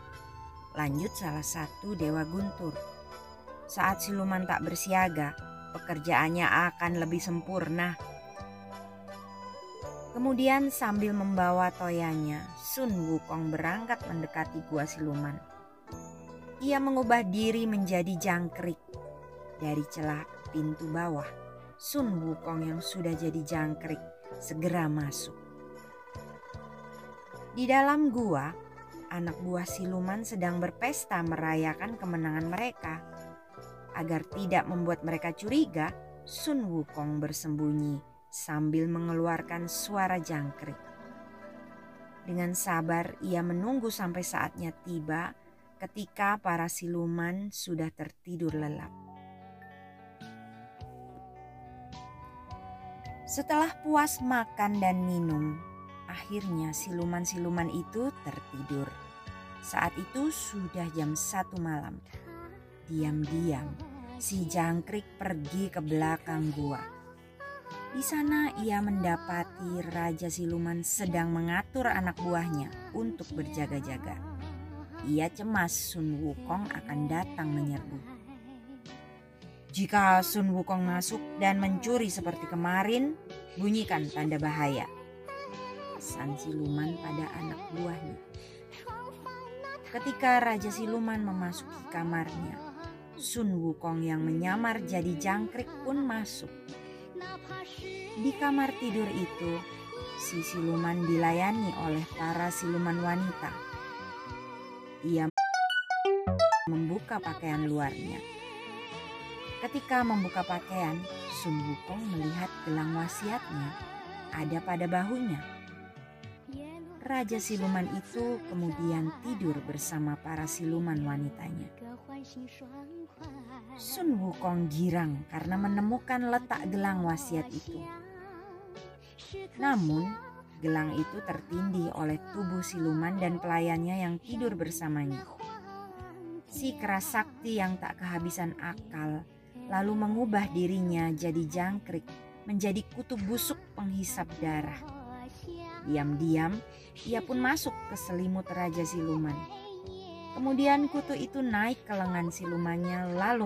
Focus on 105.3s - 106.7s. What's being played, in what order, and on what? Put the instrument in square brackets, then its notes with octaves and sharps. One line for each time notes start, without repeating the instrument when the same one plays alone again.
[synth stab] G5
F#5
F#6
F#5
G4
F#2
E5
A5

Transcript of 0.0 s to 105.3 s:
Lanjut salah satu dewa guntur. Saat siluman tak bersiaga, pekerjaannya akan lebih sempurna. Kemudian sambil membawa toyanya, Sun Wukong berangkat mendekati gua siluman. Ia mengubah diri menjadi jangkrik. Dari celah pintu bawah, Sun Wukong yang sudah jadi jangkrik segera masuk. Di dalam gua, anak buah siluman sedang berpesta merayakan kemenangan mereka. Agar tidak membuat mereka curiga, Sun Wukong bersembunyi sambil mengeluarkan suara jangkrik. Dengan sabar ia menunggu sampai saatnya tiba ketika para siluman sudah tertidur lelap. Setelah puas makan dan minum, akhirnya siluman-siluman itu tertidur. Saat itu sudah jam satu malam. Diam-diam, si jangkrik pergi ke belakang gua. Di sana ia mendapati Raja Siluman sedang mengatur anak buahnya untuk berjaga-jaga. Ia cemas Sun Wukong akan datang menyerbu. Jika Sun Wukong masuk dan mencuri seperti kemarin, bunyikan tanda bahaya. Sang siluman pada anak buahnya. Ketika Raja Siluman memasuki kamarnya, Sun Wukong yang menyamar jadi jangkrik pun masuk. Di kamar tidur itu, si siluman dilayani oleh para siluman wanita ia